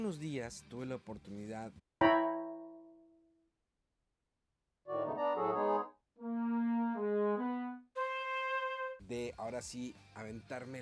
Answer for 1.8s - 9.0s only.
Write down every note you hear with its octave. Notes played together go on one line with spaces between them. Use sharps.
E4 C#5 G5 A#5 B5
A2 D#3 F#4 D5
E2 G#2 C#3 A3 B3 D#4
B3 D4 D5 A#5
A2 F#3 F#4 G#4 A4
G#3 B3 D#4 G#4 C#5
A#3
G#3
B3
C5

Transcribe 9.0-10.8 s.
de ahora sí aventarme